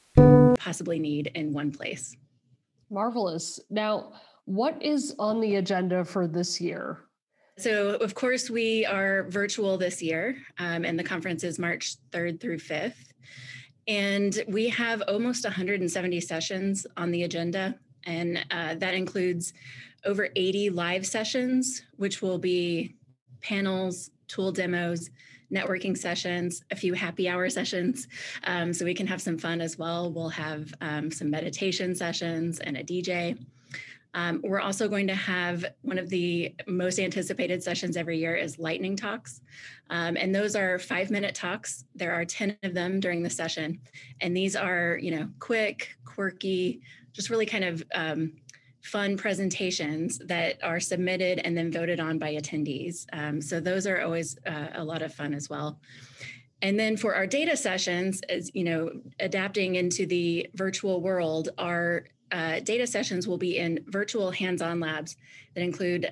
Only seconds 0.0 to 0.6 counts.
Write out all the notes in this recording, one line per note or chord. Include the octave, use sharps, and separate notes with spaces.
D3 B3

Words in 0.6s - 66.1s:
possibly need in one place. Marvelous. Now, what is on the agenda for this year? So, of course, we are virtual this year, um, and the conference is March 3rd through 5th. And we have almost 170 sessions on the agenda, and uh, that includes over 80 live sessions, which will be panels, tool demos, networking sessions, a few happy hour sessions, um, so we can have some fun as well. We'll have um, some meditation sessions and a DJ. Um, we're also going to have one of the most anticipated sessions every year is lightning talks. Um, and those are five minute talks. There are 10 of them during the session. And these are, you know, quick, quirky, just really kind of um, fun presentations that are submitted and then voted on by attendees. Um, so those are always uh, a lot of fun as well. And then for our data sessions, as you know, adapting into the virtual world, our uh, data sessions will be in virtual hands-on labs that include